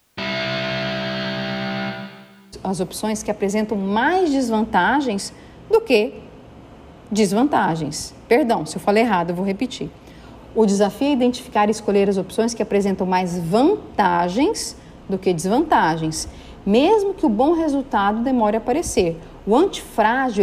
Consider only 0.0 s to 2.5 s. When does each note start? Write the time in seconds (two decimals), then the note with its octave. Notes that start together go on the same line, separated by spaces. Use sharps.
0.18 G3 E4